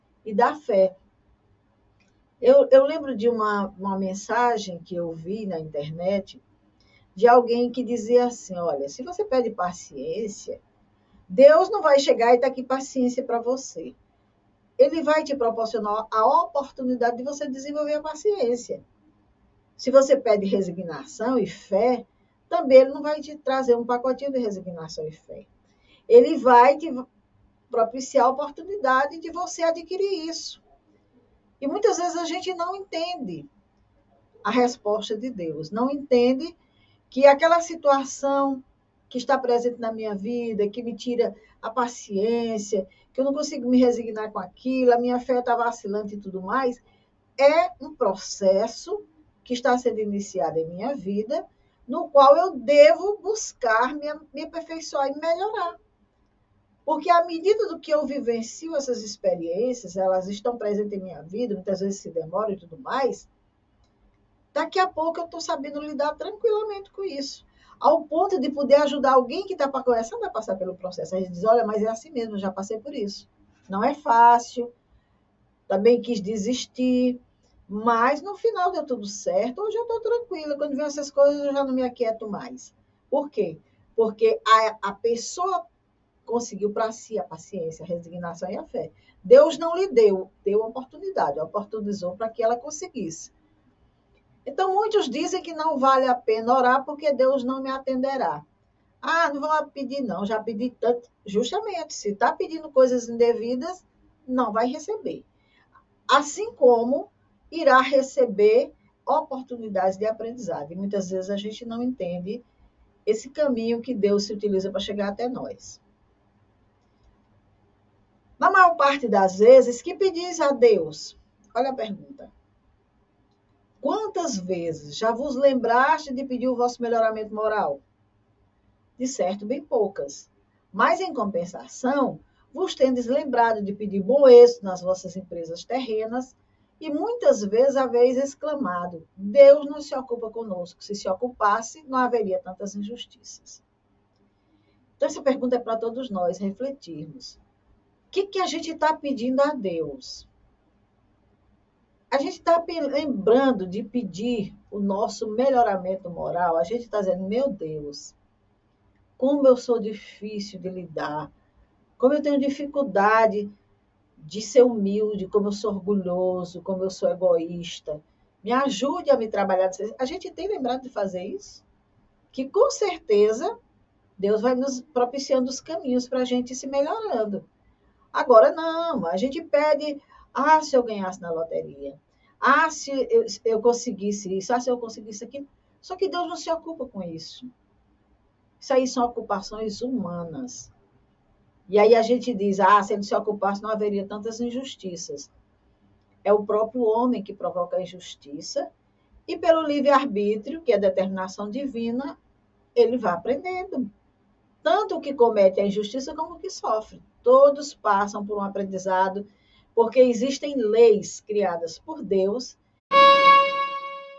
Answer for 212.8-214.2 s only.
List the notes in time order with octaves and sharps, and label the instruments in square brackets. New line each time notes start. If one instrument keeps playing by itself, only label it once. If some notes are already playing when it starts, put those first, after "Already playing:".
[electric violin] C#5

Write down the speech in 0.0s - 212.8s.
e da fé. Eu, eu lembro de uma, uma mensagem que eu vi na internet de alguém que dizia assim: olha, se você pede paciência, Deus não vai chegar e dar aqui paciência para você. Ele vai te proporcionar a oportunidade de você desenvolver a paciência. Se você pede resignação e fé, também ele não vai te trazer um pacotinho de resignação e fé. Ele vai te propiciar a oportunidade de você adquirir isso. E muitas vezes a gente não entende a resposta de Deus, não entende que aquela situação que está presente na minha vida, que me tira a paciência, que eu não consigo me resignar com aquilo, a minha fé está vacilante e tudo mais, é um processo que está sendo iniciado em minha vida, no qual eu devo buscar me, me aperfeiçoar e melhorar. Porque à medida do que eu vivencio essas experiências, elas estão presentes em minha vida, muitas vezes se demoram e tudo mais, daqui a pouco eu estou sabendo lidar tranquilamente com isso. Ao ponto de poder ajudar alguém que está começando a passar pelo processo. A gente diz, olha, mas é assim mesmo, já passei por isso. Não é fácil, também quis desistir, mas no final deu tudo certo. Hoje eu estou tranquila. Quando vem essas coisas, eu já não me aquieto mais. Por quê? Porque a, a pessoa conseguiu para si a paciência, a resignação e a fé. Deus não lhe deu, deu oportunidade, oportunizou para que ela conseguisse. Então, muitos dizem que não vale a pena orar porque Deus não me atenderá. Ah, não vou pedir, não, já pedi tanto. Justamente, se está pedindo coisas indevidas, não vai receber. Assim como irá receber oportunidades de aprendizado. E muitas vezes a gente não entende esse caminho que Deus se utiliza para chegar até nós. Parte das vezes, que pedis a Deus? Olha a pergunta. Quantas vezes já vos lembraste de pedir o vosso melhoramento moral? De certo, bem poucas. Mas, em compensação, vos tendes lembrado de pedir bom êxito nas vossas empresas terrenas e muitas vezes haveis exclamado: Deus não se ocupa conosco. Se se ocupasse, não haveria tantas injustiças. Então, essa pergunta é para todos nós refletirmos. O que, que a gente está pedindo a Deus? A gente está lembrando de pedir o nosso melhoramento moral. A gente está dizendo, meu Deus, como eu sou difícil de lidar, como eu tenho dificuldade de ser humilde, como eu sou orgulhoso, como eu sou egoísta. Me ajude a me trabalhar. A gente tem lembrado de fazer isso? Que com certeza Deus vai nos propiciando os caminhos para a gente se melhorando. Agora não, a gente pede, ah, se eu ganhasse na loteria, ah, se eu, eu conseguisse isso, ah, se eu conseguisse aquilo. Só que Deus não se ocupa com isso. Isso aí são ocupações humanas. E aí a gente diz, ah, se ele se ocupasse, não haveria tantas injustiças. É o próprio homem que provoca a injustiça, e pelo livre-arbítrio, que é determinação divina, ele vai aprendendo. Tanto o que comete a injustiça como o que sofre. Todos passam por um aprendizado, porque existem leis criadas por Deus